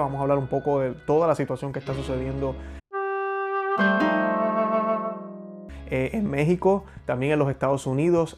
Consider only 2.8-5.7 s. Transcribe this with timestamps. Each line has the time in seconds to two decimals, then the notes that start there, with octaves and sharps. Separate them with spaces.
2.93 G4
3.78 G3 A3 C5 G6
4.00 F3 G3 D#4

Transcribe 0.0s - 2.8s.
vamos a hablar un poco de toda la situación que está sucediendo